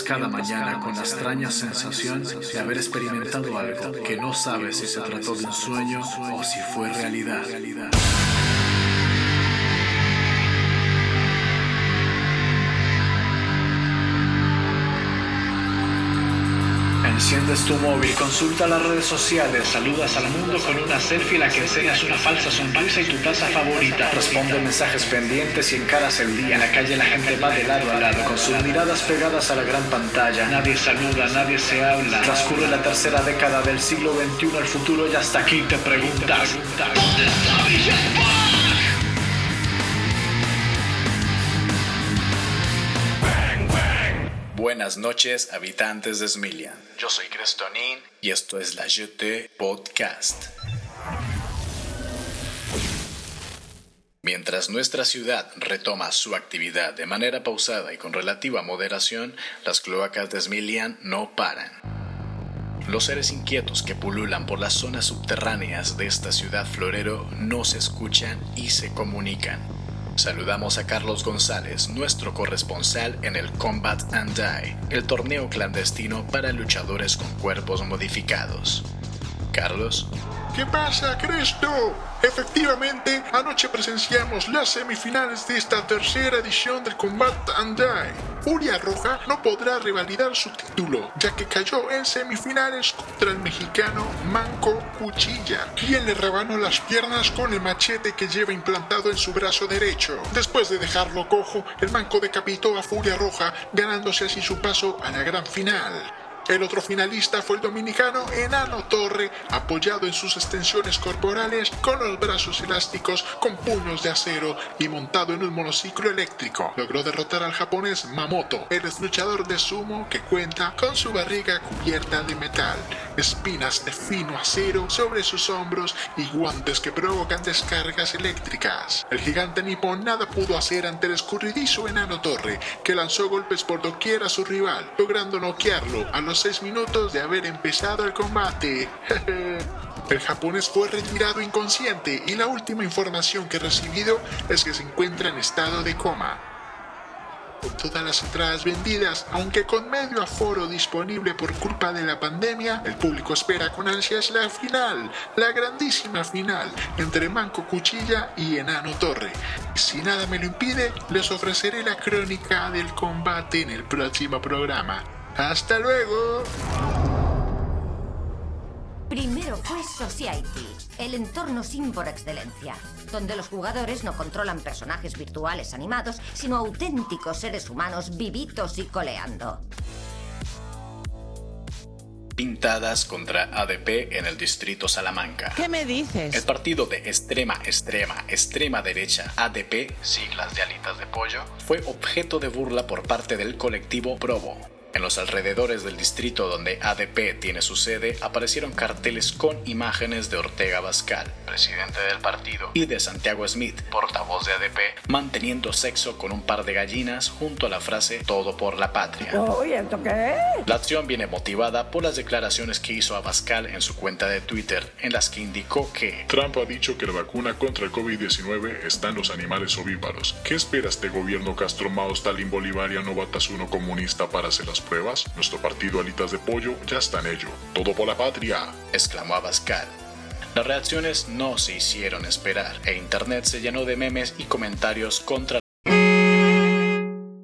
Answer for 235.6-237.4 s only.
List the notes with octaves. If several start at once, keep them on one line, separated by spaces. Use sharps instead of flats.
F#3 G#4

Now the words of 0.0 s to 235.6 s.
cada mañana con la extraña sensación de haber experimentado algo que no sabes si se trató de un sueño o si fue realidad. Enciendes tu móvil, consulta las redes sociales, saludas al mundo con una selfie la que enseñas una falsa sonrisa y tu taza favorita. Responde mensajes pendientes y encaras el día. En la calle la gente va de lado a lado con sus miradas pegadas a la gran pantalla. Nadie saluda, nadie se habla. Transcurre la tercera década del siglo XXI, el futuro ya hasta aquí te preguntas. ¿Dónde está Buenas noches, habitantes de Smilian. Yo soy Crestonin y esto es la JT Podcast. Mientras nuestra ciudad retoma su actividad de manera pausada y con relativa moderación, las cloacas de Smilian no paran. Los seres inquietos que pululan por las zonas subterráneas de esta ciudad florero no se escuchan y se comunican. Saludamos a Carlos González, nuestro corresponsal en el Combat and Die, el torneo clandestino para luchadores con cuerpos modificados. Carlos. ¿Qué pasa, Cristo? Efectivamente, anoche presenciamos las semifinales de esta tercera edición del Combat and Die. Furia Roja no podrá revalidar su título, ya que cayó en semifinales contra el mexicano Manco Cuchilla, quien le rebanó las piernas con el machete que lleva implantado en su brazo derecho. Después de dejarlo cojo, el Manco decapitó a Furia Roja, ganándose así su paso a la gran final. El otro finalista fue el dominicano Enano Torre, apoyado en sus extensiones corporales con los brazos elásticos con puños de acero y montado en un monociclo eléctrico. Logró derrotar al japonés Mamoto, el luchador de sumo que cuenta con su barriga cubierta de metal, espinas de fino acero sobre sus hombros y guantes que provocan descargas eléctricas. El gigante nipón nada pudo hacer ante el escurridizo Enano Torre, que lanzó golpes por doquier a su rival, logrando noquearlo a los seis minutos de haber empezado el combate. El japonés fue retirado inconsciente y la última información que he recibido es que se encuentra en estado de coma. Con todas las entradas vendidas, aunque con medio aforo disponible por culpa de la pandemia, el público espera con ansias la final, la grandísima final entre Manco Cuchilla y Enano Torre. Si nada me lo impide, les ofreceré la crónica del combate en el próximo programa. ¡Hasta luego! Primero fue Society, el entorno sim por excelencia, donde los jugadores no controlan personajes virtuales animados, sino auténticos seres humanos vivitos y coleando. Pintadas contra ADP en el distrito Salamanca. ¿Qué me dices? El partido de extrema, extrema, extrema derecha ADP, siglas de alitas de pollo, fue objeto de burla por parte del colectivo Provo En los alrededores del distrito donde ADP tiene su sede aparecieron carteles con imágenes de Ortega Bascal, presidente del partido, y de Santiago Smith, portavoz de ADP, manteniendo sexo con un par de gallinas junto a la frase Todo por la patria. La acción viene motivada por las declaraciones que hizo Abascal en su cuenta de Twitter, en las que indicó que Trump ha dicho que la vacuna contra el COVID-19 está en los animales ovíparos. ¿Qué espera este gobierno Castro Mao Stalin Bolivariano Batasuno comunista para hacer las pruebas? Nuestro partido Alitas de Pollo ya está en ello. Todo por la patria. exclamó Abascal. Las reacciones no se hicieron esperar e Internet se llenó de memes y comentarios contra